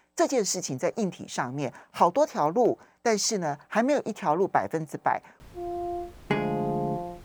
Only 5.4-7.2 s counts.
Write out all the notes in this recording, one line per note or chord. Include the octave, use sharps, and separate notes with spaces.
F4
D2 F3 G#3 G#4